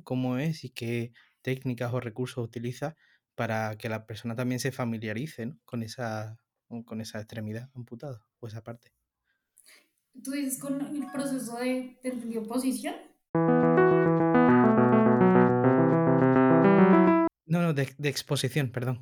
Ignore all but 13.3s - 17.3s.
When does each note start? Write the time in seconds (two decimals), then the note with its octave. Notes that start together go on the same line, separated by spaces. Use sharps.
13.35 E3
13.48 B3
13.63 E3
13.77 F#4
13.91 E3
14.06 E3
14.20 E3
14.34 B3
14.48 B2
14.64 A3
14.77 B2
14.92 A3
15.06 B2
15.21 F#3
15.35 B2
15.49 B2
15.64 C3
15.78 E3
15.92 E3
16.07 C3
16.21 C3
16.36 C3
16.50 E3
16.64 G3
16.78 F#3
16.93 E4
17.07 E4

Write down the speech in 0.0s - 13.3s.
¿Cómo es y qué técnicas o recursos utiliza para que la persona también se familiarice ¿no? con, esa, con esa extremidad amputada o esa parte? ¿Tú dices con el proceso de, de oposición?